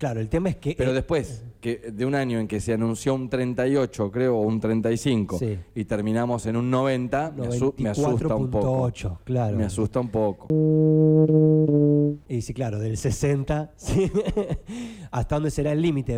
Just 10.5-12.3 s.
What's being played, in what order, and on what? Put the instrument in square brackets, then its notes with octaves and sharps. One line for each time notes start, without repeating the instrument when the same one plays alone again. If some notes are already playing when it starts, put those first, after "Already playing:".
Already playing: [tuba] D#3
D#3
D3